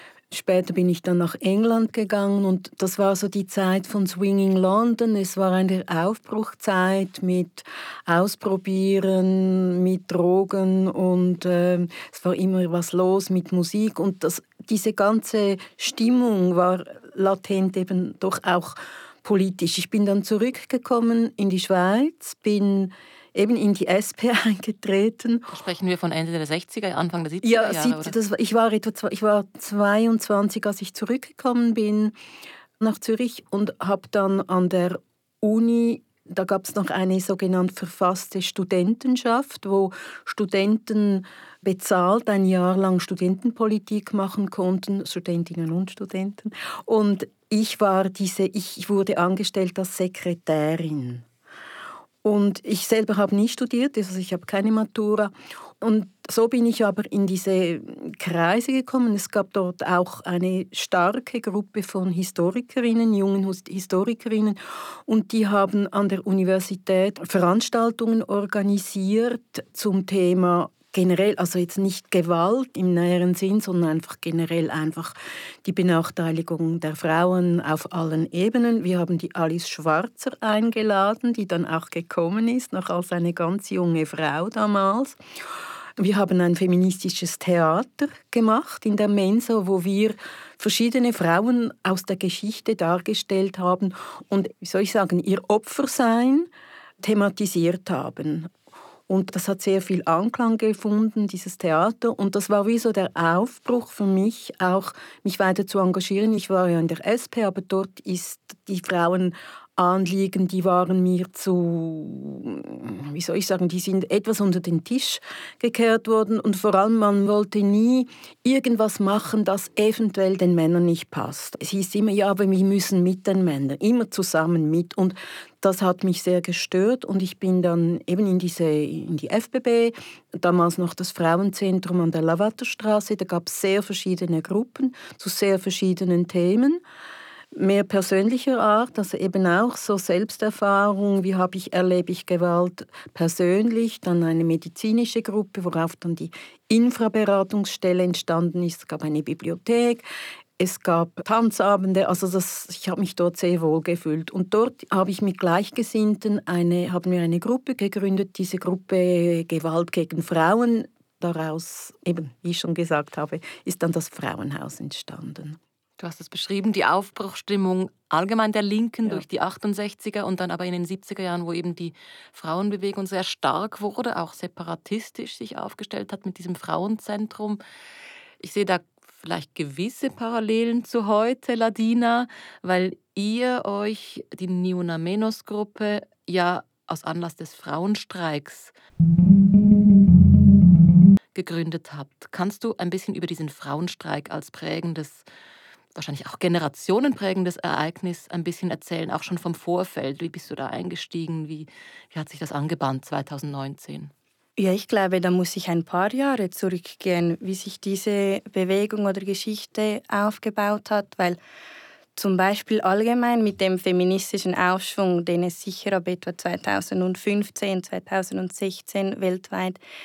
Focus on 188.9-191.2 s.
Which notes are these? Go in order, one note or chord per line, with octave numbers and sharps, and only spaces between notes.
E3
F3
G3
G#3
G#3
G3
F2 C#3 F3
G3
G#3
G3
F3
E3
F3
G3